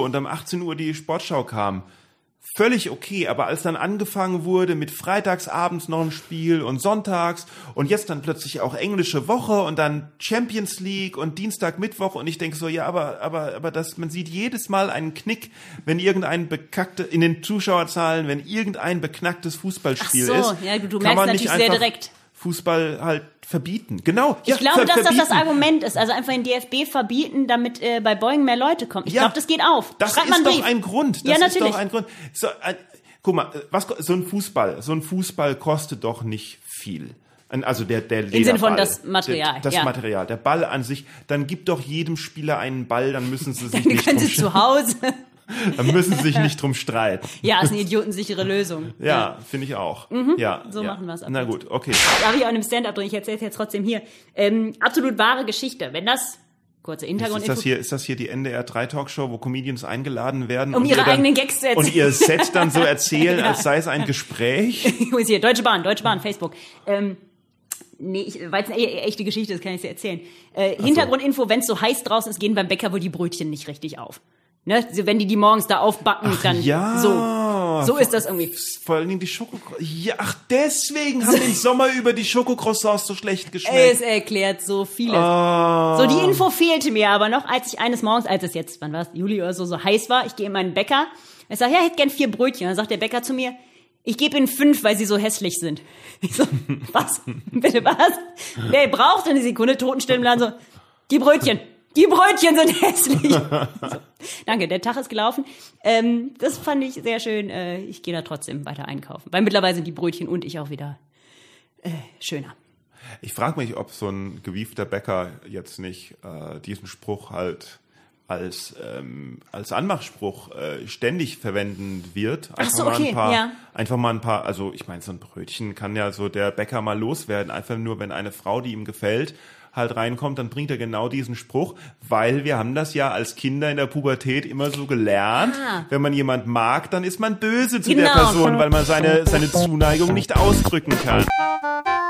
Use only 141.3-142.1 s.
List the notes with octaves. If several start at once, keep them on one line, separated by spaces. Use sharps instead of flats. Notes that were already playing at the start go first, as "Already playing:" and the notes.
Already playing: G5
D#4
D4
F4 G5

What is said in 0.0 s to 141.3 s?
und um 18 Uhr die Sportschau kam, völlig okay. Aber als dann angefangen wurde mit freitagsabends noch ein Spiel und sonntags und jetzt dann plötzlich auch englische Woche und dann Champions League und Dienstag, Mittwoch und ich denke so, ja, aber, aber, aber das, man sieht jedes Mal einen Knick, wenn irgendein bekackte, in den Zuschauerzahlen, wenn irgendein beknacktes Fußballspiel Ach so, ist. ja, du- merkst natürlich sehr direkt. Fußball halt verbieten. Genau. ich glaube, ver- dass das das verbieten. Argument ist. Also einfach den DFB verbieten, damit äh, bei Boeing mehr Leute kommen. Ich Ja. glaube, das geht auf. Das Schreibt man ist doch Brief. ein Grund. Das ja, ist natürlich. doch ein Grund. So, ein, guck mal, was ko- so ein Fußball, so ein Fußball kostet doch nicht viel. Also der der Lederball, Sinne von das Material, der, das ja. Material, der Ball an sich. Dann gibt doch jedem Spieler einen Ball, dann müssen sie sich Dann nicht können sie zu Hause. dann müssen sie sich nicht drum streiten. ja, ist eine idiotensichere Lösung. Ja, finde ich auch. ja, so ja. machen wir's ab Na gut, okay. Darf ich auch in einem Stand-up drin, ich erzähle es jetzt trotzdem hier. Ähm, absolut wahre Geschichte. Wenn das, kurze Hintergrund, Ist das hier, ist das hier die NDR 3 Talkshow, wo Comedians eingeladen werden? Um ihre ihr dann, eigenen Gags zu erzählen. Und ihr Set dann so erzählen, Ja. als sei es ein Gespräch? Wo ist hier? Deutsche Bahn, Deutsche Bahn, Facebook. Ähm, nee, ich, weil es eine e- echte Geschichte ist, kann ich dir erzählen. Äh, Hintergrundinfo, wenn es so heiß draußen ist, gehen beim Bäcker wohl die Brötchen nicht richtig auf. Ne? So, Wenn die die morgens da aufbacken, dann ja. so. So ist das irgendwie. Vor allen Dingen die Schoko. Ja, ach, deswegen haben den Sommer über die Schokocroissants so schlecht Es geschmeckt. erklärt so vieles. Ah. So, die Info fehlte mir aber noch, als ich eines Morgens, als es jetzt, wann war es, Juli oder so, so heiß war, ich gehe in meinen Bäcker. Ich sage, ja, ich hätte gern vier Brötchen. Dann sagt der Bäcker zu mir, ich gebe Ihnen fünf, weil Sie so hässlich sind. Ich so, was? Bitte was? Der braucht eine Sekunde, Totenstille Laden so, die Brötchen. Die Brötchen sind hässlich. So, danke, der Tag ist gelaufen. Ähm, das fand ich sehr schön. Äh, ich gehe da trotzdem weiter einkaufen. Weil mittlerweile sind die Brötchen und ich auch wieder äh, schöner. Ich frage mich, ob so ein gewiefter Bäcker jetzt nicht äh, diesen Spruch halt als ähm, als Anmachspruch äh, ständig verwenden wird. Einfach so, mal okay, ein paar, ja. einfach mal ein paar. Also ich meine, so ein Brötchen kann ja so der Bäcker mal loswerden. Einfach nur, wenn eine Frau, die ihm gefällt, halt reinkommt, dann bringt er genau diesen Spruch, weil wir haben das ja als Kinder in der Pubertät immer so gelernt. Ah. Wenn man jemand mag, dann ist man böse zu Genau. der Person, weil man seine seine Zuneigung nicht ausdrücken kann.